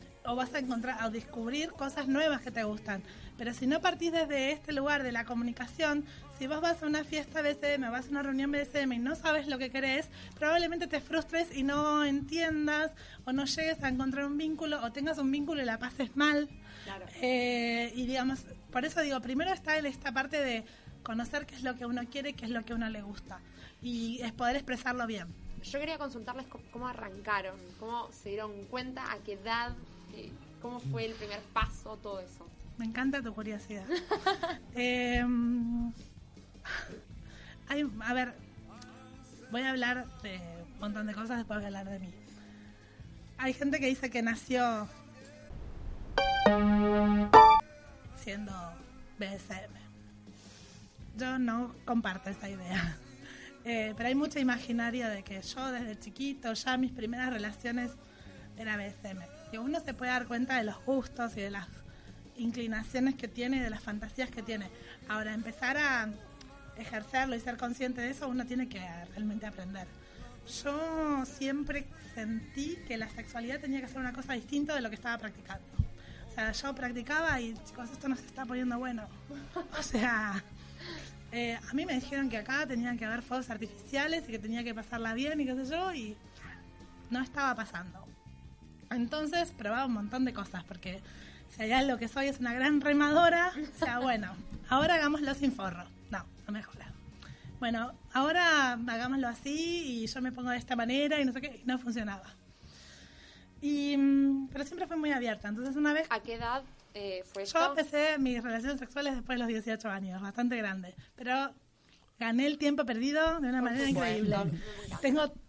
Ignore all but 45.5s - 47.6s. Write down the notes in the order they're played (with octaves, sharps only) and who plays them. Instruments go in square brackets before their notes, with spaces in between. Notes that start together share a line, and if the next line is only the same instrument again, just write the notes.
[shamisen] C#5 [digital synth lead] G5
[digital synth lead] G#3 [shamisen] D#5
[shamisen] A4 D#5 B5 [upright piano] A5 [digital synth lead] D6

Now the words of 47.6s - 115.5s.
siendo BSM. Yo no comparto esa idea. Eh, pero hay mucha imaginaria de que yo desde chiquito, ya mis primeras relaciones era BSM. Y uno se puede dar cuenta de los gustos y de las inclinaciones que tiene de las fantasías que tiene. Ahora, empezar a ejercerlo y ser consciente de eso, uno tiene que realmente aprender. Yo siempre sentí que la sexualidad tenía que ser una cosa distinta de lo que estaba practicando. O sea, yo practicaba y, chicos, esto no se está poniendo bueno. O sea, eh, a mí me dijeron que acá tenían que haber fuegos artificiales y que tenía que pasarla bien y qué sé yo, y no estaba pasando. Entonces probaba un montón de cosas, porque si hay algo que soy es una gran remadora, o sea, bueno, ahora hagámoslo sin forro. No, no me jodas. Bueno, ahora hagámoslo así y yo me pongo de esta manera y no sé qué, y no funcionaba. Y, mm, pero siempre fue muy abierta, entonces una vez ¿A qué edad eh, fue yo esto? empecé mis relaciones sexuales después de los 18 años, bastante grande. Pero gané el tiempo perdido de una manera increíble. Tengo,